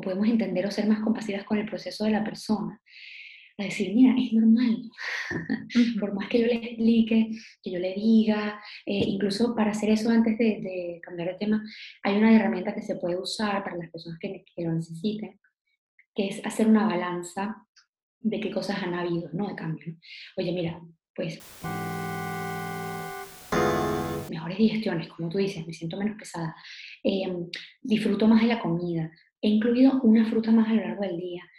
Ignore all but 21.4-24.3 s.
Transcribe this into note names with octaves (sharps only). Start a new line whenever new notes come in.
G#2 E3 G4 F#5 C6
G1 E2 D3 G#3 A3 B3 F4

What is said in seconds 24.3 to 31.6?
mejores digestiones, como tú dices, me siento menos pesada, em, disfruto más de la comida, he incluido una fruta más a lo largo del día,